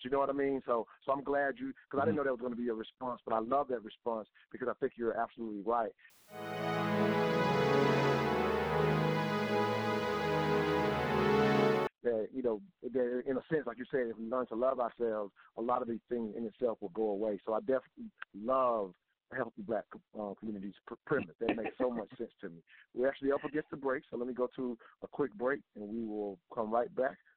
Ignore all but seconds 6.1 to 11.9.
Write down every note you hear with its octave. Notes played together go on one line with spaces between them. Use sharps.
A2 E3 G#3 D#5 F#5
G#4 B4
D#2 C#3 F#3 A3
D#2 D#3 G#3 F#4 A4
G#4 B4
A2 G#3
E2 D#3 G#3
D#2 C#3 G#3 F#4 A4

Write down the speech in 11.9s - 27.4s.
That you know, that in a sense, like you said, if we learn to love ourselves, a lot of these things in itself will go away. So I definitely love healthy black uh, communities pr- premise. That makes so much sense to me. We're actually up against the break, so let me go to a quick break, and we will come right back